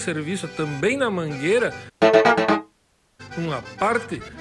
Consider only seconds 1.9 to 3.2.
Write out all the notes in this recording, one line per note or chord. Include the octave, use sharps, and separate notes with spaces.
A2 A3
A2 A3
A#2 A#3
A2 A3
G#2 G#3